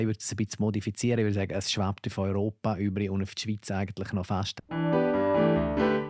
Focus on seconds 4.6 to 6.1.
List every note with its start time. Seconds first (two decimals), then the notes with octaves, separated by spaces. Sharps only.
4.71 E3 D4
4.92 B3 G4 B4
5.14 G2
5.34 E3 A3 G4
5.56 D2
5.77 D3 A3 G4 B4